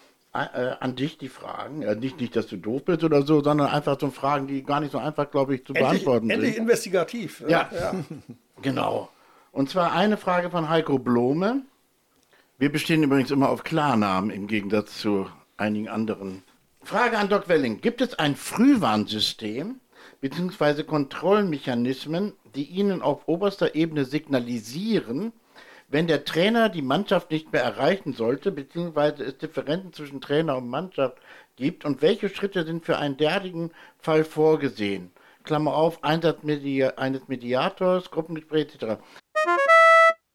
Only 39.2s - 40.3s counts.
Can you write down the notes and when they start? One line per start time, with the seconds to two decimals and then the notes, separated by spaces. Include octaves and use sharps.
39.36 D#5
39.47 F4
39.57 C#5
39.68 E5